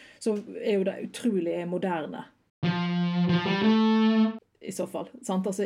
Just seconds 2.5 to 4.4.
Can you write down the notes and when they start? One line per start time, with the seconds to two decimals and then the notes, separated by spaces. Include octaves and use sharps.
2.64 F3
3.29 F3
3.46 G3
3.62 A3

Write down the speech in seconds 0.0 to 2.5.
så er jo det utrolig moderne